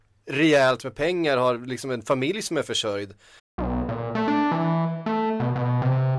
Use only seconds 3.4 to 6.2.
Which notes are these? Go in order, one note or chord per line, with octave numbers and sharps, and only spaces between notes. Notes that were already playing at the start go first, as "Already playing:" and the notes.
B1
A#2
A3
D4
E3
A3
B2
B2
C3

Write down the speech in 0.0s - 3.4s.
rejält med pengar, har liksom en familj som är försörjd.